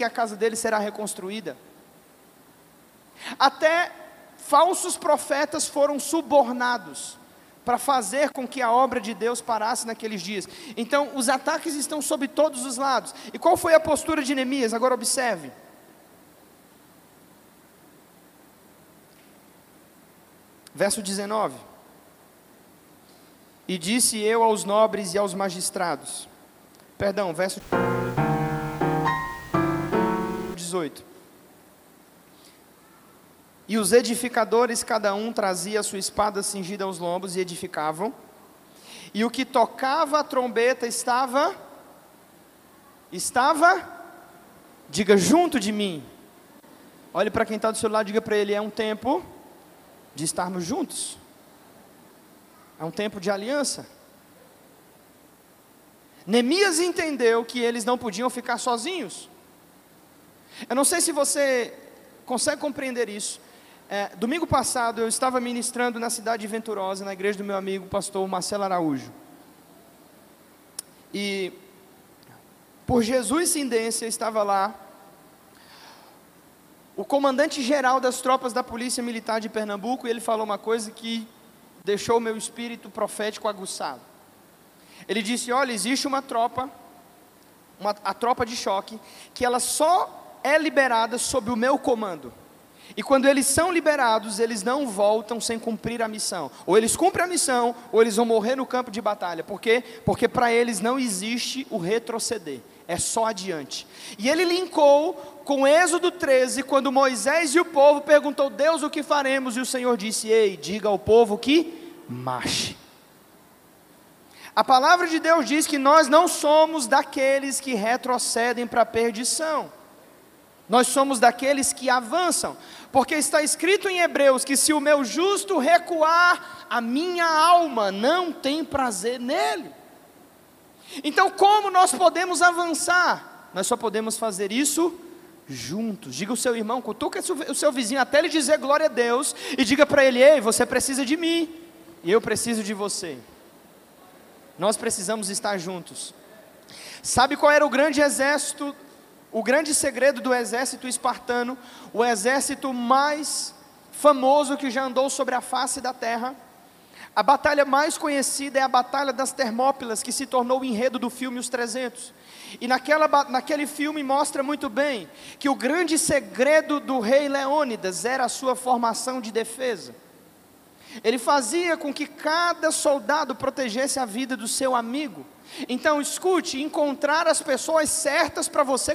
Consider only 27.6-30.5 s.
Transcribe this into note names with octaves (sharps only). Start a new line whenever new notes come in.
B1 B2 F3 A#4 C5 C6
D2 D#3
D#3 F3 C#4
A#5 C6 A#6
G1 F3 E4 D6
F3 F#3 A3 E4 F#4